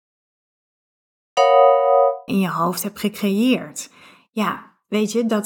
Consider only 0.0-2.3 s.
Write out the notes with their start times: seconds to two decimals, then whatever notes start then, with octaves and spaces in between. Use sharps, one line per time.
1.37 A#4 C#5 F5 F#5 B5 D#6